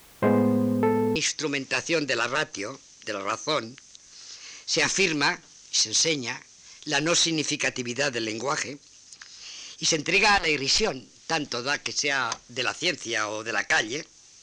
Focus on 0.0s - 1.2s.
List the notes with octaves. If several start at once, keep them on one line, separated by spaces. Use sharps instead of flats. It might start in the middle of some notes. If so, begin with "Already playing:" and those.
A2 G#3 B3 C5
A4